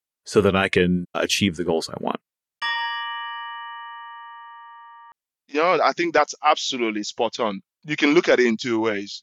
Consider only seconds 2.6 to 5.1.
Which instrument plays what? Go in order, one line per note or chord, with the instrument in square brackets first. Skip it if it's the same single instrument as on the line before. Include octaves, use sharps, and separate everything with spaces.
[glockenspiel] A#5 D6 G#6 A#6 D7 F#7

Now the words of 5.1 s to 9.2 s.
you know, I think that's absolutely spot on. You can look at it in two ways.